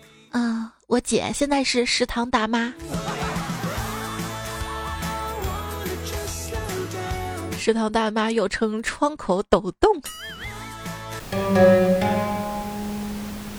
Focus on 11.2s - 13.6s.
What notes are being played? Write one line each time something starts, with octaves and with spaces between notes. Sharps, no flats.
G3
F#3
G#3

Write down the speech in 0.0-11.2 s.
啊，我姐现在是食堂大妈。”食堂大妈又称窗口抖动，